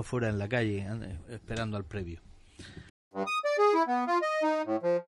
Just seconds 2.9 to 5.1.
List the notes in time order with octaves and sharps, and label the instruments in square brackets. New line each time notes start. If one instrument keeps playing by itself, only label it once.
[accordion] G2
D#6
D5
G#4
E4
B3
F4
D#5
D#4
A2
F3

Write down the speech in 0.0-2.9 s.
fuera en la calle, esperando al previo.